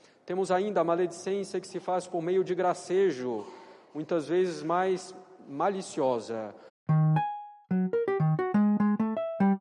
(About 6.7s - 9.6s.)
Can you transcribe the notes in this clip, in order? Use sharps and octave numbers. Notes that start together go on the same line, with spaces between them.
D#3
G#5
F#3
A#4
G4
D#3
F#4
G#3
G#3
A3
E5
G3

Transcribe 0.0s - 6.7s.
Temos ainda a maledicência que se faz por meio de gracejo, muitas vezes mais maliciosa,